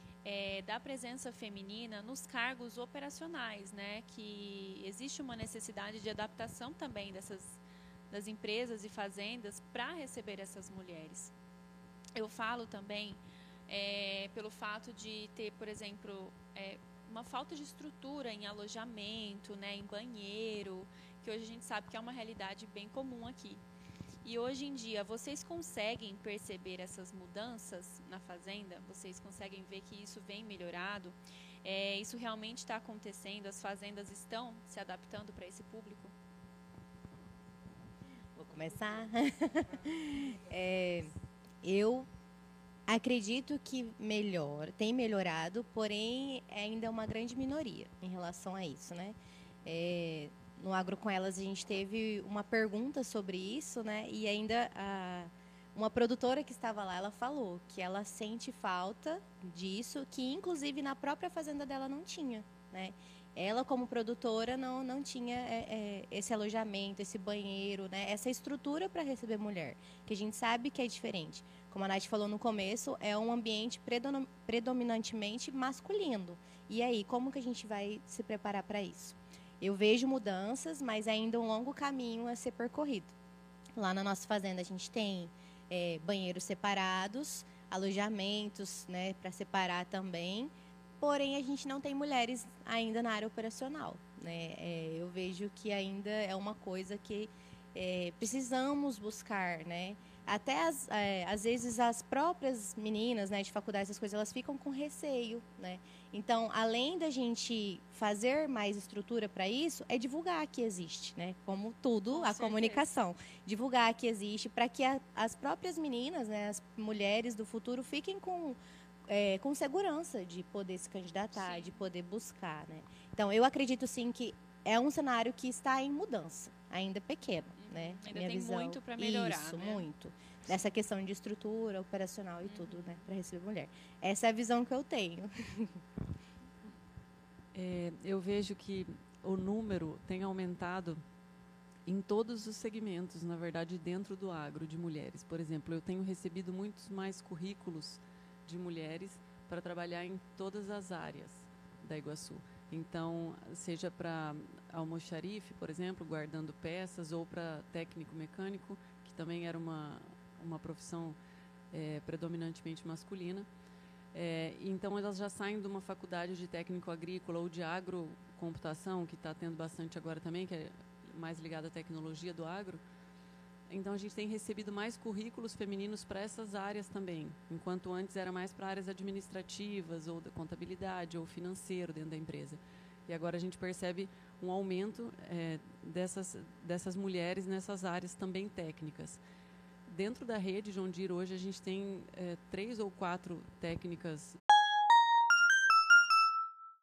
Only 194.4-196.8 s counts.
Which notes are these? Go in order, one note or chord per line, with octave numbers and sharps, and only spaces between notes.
G#5
A#5
F6
G6
E6
F6
E6